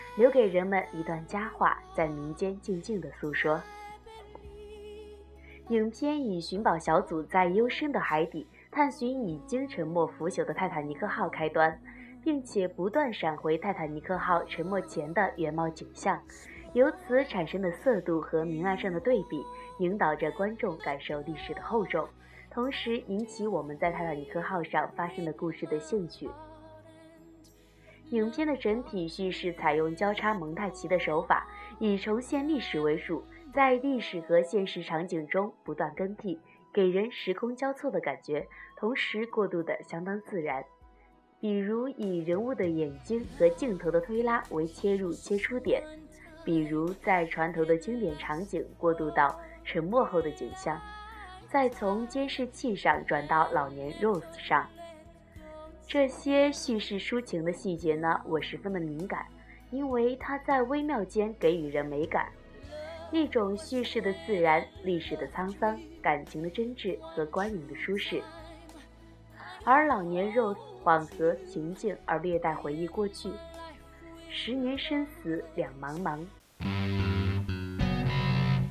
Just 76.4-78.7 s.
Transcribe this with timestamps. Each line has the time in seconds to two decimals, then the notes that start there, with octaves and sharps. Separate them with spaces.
76.61 E2 G2
76.99 F2
77.48 F#2
77.80 F#1 B2 F#3 B3
78.06 C2 B5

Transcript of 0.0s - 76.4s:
留给人们一段佳话，在民间静静的诉说。影片以寻宝小组在幽深的海底探寻已经沉没腐朽的泰坦尼克号开端，并且不断闪回泰坦尼克号沉没前的原貌景象。由此产生的色度和明暗上的对比，引导着观众感受历史的厚重，同时引起我们在泰坦尼克号上发生的故事的兴趣。影片的整体叙事采用交叉蒙太奇的手法，以重现历史为主，在历史和现实场景中不断更替，给人时空交错的感觉，同时过渡的相当自然。比如以人物的眼睛和镜头的推拉为切入切出点。比如，在船头的经典场景过渡到沉默后的景象，再从监视器上转到老年 Rose 上，这些叙事抒情的细节呢，我十分的敏感，因为它在微妙间给予人美感，一种叙事的自然、历史的沧桑、感情的真挚和观影的舒适。而老年 Rose 缓和情境而略带回忆过去。十年生死两茫茫，